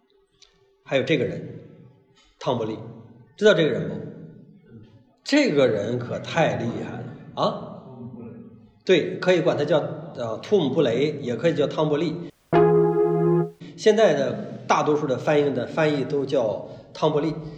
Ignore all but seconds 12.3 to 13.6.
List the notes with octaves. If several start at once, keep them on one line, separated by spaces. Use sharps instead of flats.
E3 F4 G#4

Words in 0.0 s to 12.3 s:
还有这个人，汤伯利。知道这个人不？这个人可太厉害了啊！对，可以管他叫呃托姆布雷，也可以叫汤伯利。